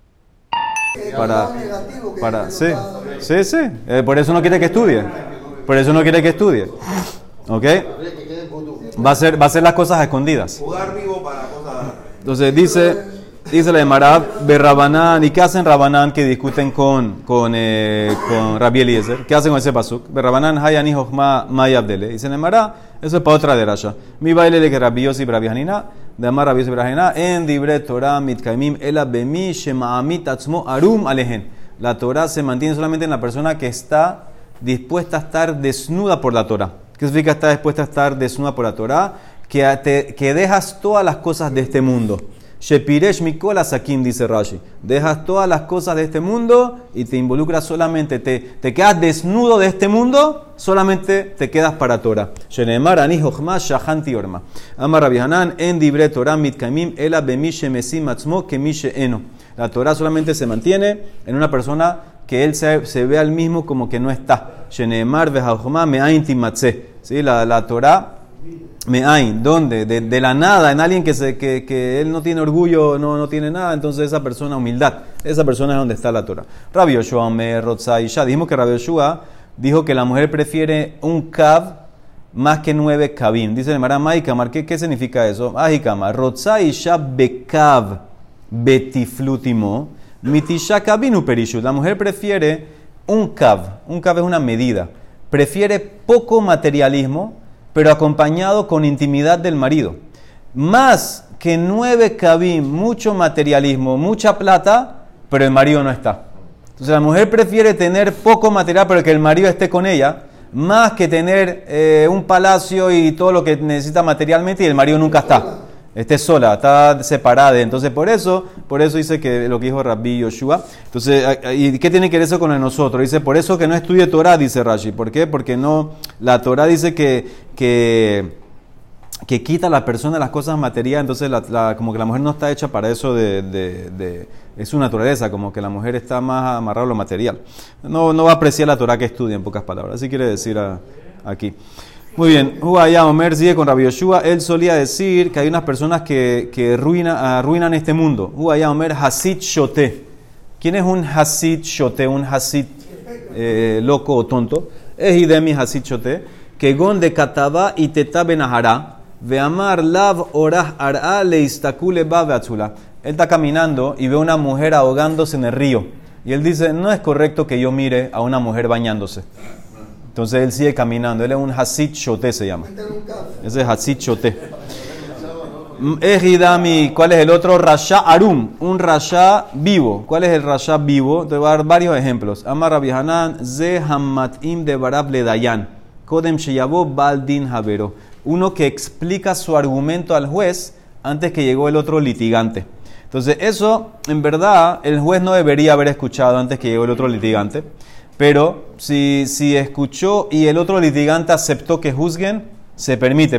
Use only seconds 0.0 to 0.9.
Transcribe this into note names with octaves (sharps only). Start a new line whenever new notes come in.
A5 A#5
E7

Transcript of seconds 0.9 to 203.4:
para, para sí, sí, sí. Eh, por eso no quiere que estudie. Por eso no quiere que estudie. ¿Ok? Va a ser, va a ser las cosas escondidas. Entonces dice... Dice la Emara, Berrabanán, ¿y qué hacen Rabanán que discuten con, con, eh, con Rabbi Eliezer? ¿Qué hacen con ese pasuk? Berrabanán, Hayani Jochma Mayabdele. Dice la Emara, eso es para otra de Rasha. Mi baile de que Rabbi Yossi Rabbi Hanina, de Amar en Dibre Torah mitkaimim ela bemi shema'amit atzmo arum alehen. La Torah se mantiene solamente en la persona que está dispuesta a estar desnuda por la Torah. ¿Qué significa estar dispuesta a estar desnuda por la Torah? Que, te, que dejas todas las cosas de este mundo. Shepiresh Mikola Sakim, dice Rashi. Dejas todas las cosas de este mundo y te involucras solamente, te, te quedas desnudo de este mundo, solamente te quedas para Torah. Shenemar Ani Jochma Shahanti Orma. Amar Hanan en Dibre Torah Mitkamim Ela Bemishe Mesim Atzmo Kemishe Eno. La Torah solamente se mantiene en una persona que él se, se ve al mismo como que no está. Shenemar Vejahoma Me'ain Timatze. ¿Sí? La, la Torah me hay, ¿dónde? De, la nada, en alguien que, se, que, que, él no tiene orgullo, no, no tiene nada, entonces esa persona, humildad, esa persona es donde está la Torah. Rabbi Yoshua me y ya dijimos que Rabbi Yoshua dijo que la mujer prefiere un kav más que nueve kavim. Dice el Marama Ikamar, ¿qué, ¿qué significa eso? Ah, Ikamar, Rotzai ya bekav betiflutimo, mitisha kavinu perishu. La mujer prefiere un kav, un kav es una medida, prefiere poco materialismo, pero acompañado con intimidad del marido. Más que nueve cabim, mucho materialismo, mucha plata, pero el marido no está. Entonces la mujer prefiere tener poco material, pero que el marido esté con ella, más que tener eh, un palacio y todo lo que necesita materialmente y el marido nunca está. Esté sola, está separada. Entonces, por eso, por eso dice que lo que dijo Rabbi Yoshua. Entonces, ¿y qué tiene que ver eso con nosotros? Dice, por eso que no estudie Torah, dice Rashi. ¿Por qué? Porque no, la Torah dice que, que, que quita a la persona las cosas materiales. Entonces, como que la mujer no está hecha para eso de, de, es su naturaleza, como que la mujer está más amarrada a lo material. No, no va a apreciar la Torah que estudia, en pocas palabras. Así quiere decir aquí. Muy bien, Huayá Omer sigue con Rabbi Yoshua. Él solía decir que hay unas personas que, que arruinan este mundo. Huayá Omer Hasid Shote. ¿Quién es un Hasid Shote? Un Hasid eh, loco o tonto. Es Idemi Hasid Shote. Que gon de Kataba y Teta Benahara. Ve amar lav orah ar'a le istakule ba Él está caminando y ve una mujer ahogándose en el río. Y él dice, no es correcto que yo mire a una mujer bañándose. Entonces él sigue caminando. Él es un Hasid Shote, se llama. Ese es Hasid Shote. Ejidami, ¿cuál es el otro? Rasha Arum, un Rasha vivo. ¿Cuál es el Rasha vivo? Te voy a dar varios ejemplos. Amar Rabbi Hanan, Ze Hammatim de Barab Ledayan, Kodem Sheyabo Baldin Havero. Uno que explica su argumento al juez antes que llegó el otro litigante. Entonces, eso, en verdad, el juez no debería haber escuchado antes que llegó el otro litigante. Pero si, si escuchó y el otro litigante aceptó que juzguen, se permite.